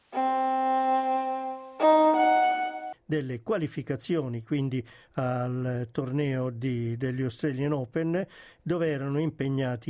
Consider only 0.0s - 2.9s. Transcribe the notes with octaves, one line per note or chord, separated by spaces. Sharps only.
C4
D#4
F#5